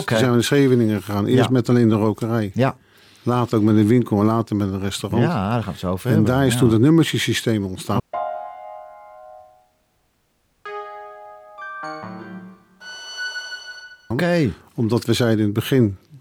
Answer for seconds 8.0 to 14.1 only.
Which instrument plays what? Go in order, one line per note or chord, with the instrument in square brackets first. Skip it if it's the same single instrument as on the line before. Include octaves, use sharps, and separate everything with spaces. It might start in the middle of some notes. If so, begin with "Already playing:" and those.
[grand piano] D#5 F5 F#5 G#5 C6
[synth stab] G#4 [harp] D#5 F#5
[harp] D6 G6
[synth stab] D#3 C#7 [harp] F#6
[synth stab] A2 [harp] F#3
[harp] F4 G4
[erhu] F#6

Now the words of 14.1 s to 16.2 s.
Oké. Omdat we zeiden in het begin,